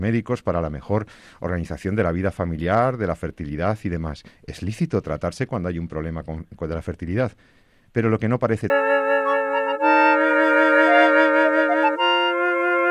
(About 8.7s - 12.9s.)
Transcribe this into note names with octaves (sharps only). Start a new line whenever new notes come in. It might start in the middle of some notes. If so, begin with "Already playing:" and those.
Already playing: C#4 A4 C#5
C#6
A#5
A#5
D#4 A#4 C#5 A5
F5
D#5
D#5
F5
A5
F4 C5 A#5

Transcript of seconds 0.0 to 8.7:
médicos para la mejor organización de la vida familiar, de la fertilidad y demás. Es lícito tratarse cuando hay un problema con, con la fertilidad. Pero lo que no parece